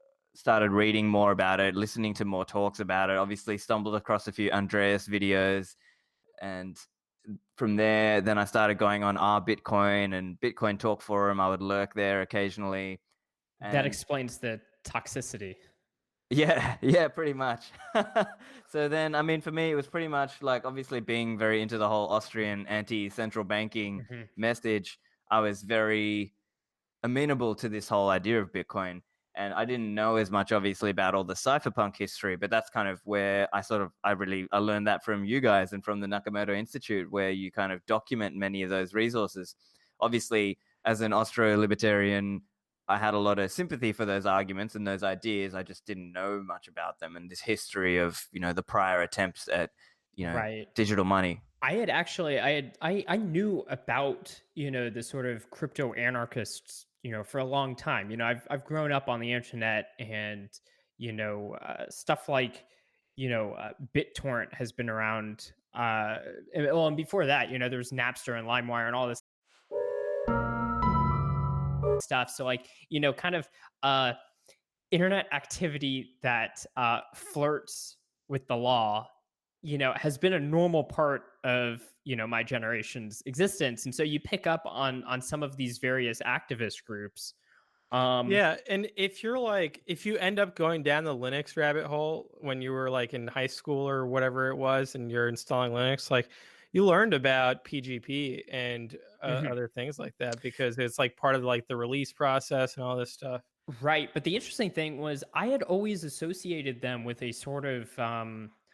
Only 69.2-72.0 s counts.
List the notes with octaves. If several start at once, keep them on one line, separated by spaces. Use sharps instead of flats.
G#4 A#4 B4 C#5 D5
B1 A#3 A#5 E6 F6
C#2 F#2 F3 A3 B5
D#2 G#2 D6
G#4 A#4 C#5 D5 D6